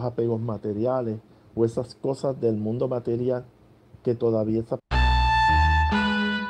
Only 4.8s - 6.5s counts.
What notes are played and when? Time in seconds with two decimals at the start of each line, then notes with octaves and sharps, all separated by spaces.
4.91 B1 A5
5.49 D#2
5.92 G#3 B4